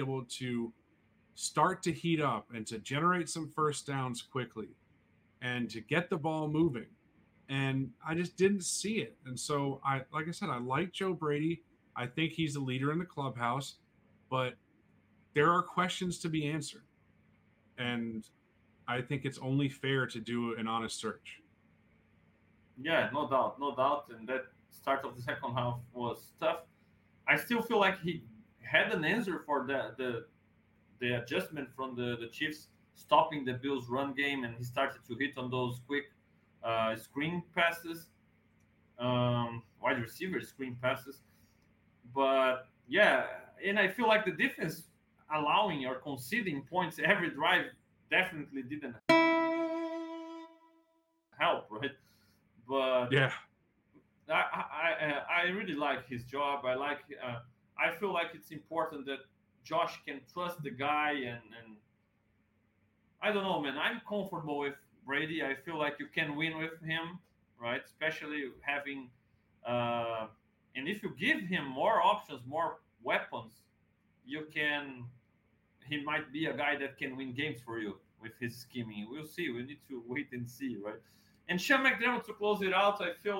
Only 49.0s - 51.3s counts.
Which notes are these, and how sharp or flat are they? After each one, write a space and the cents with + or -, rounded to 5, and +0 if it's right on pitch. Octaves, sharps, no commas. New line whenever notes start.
E4 -10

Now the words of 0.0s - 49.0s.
able to start to heat up and to generate some first downs quickly and to get the ball moving. And I just didn't see it. And so I like I said, I like Joe Brady. I think he's the leader in the clubhouse, but there are questions to be answered. And I think it's only fair to do an honest search. Yeah, no doubt, no doubt. And that start of the second half was tough. I still feel like he had an answer for the the, the adjustment from the, the Chiefs stopping the Bills' run game, and he started to hit on those quick uh, screen passes, um, wide receiver screen passes. But yeah, and I feel like the defense allowing or conceding points every drive definitely didn't